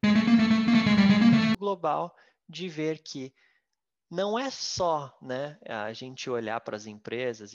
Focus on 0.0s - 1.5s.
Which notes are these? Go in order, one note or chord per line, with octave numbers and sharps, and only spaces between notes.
G#3
A3
A#3
A3
A3
A#3
A3
G#3
G3
G#3
A#3
A3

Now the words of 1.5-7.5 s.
global de ver que não é só né, a gente olhar para as empresas